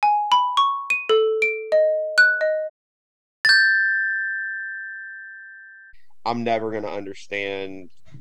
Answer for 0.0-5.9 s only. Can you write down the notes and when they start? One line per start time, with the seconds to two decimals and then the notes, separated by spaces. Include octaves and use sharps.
0.03 G#5
0.32 B5
0.57 C#6
0.90 D#7
1.09 A4
1.42 D7
1.72 D#5
2.18 F#6
2.41 D#5
3.45 G6 A6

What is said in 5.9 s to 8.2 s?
I'm never gonna understand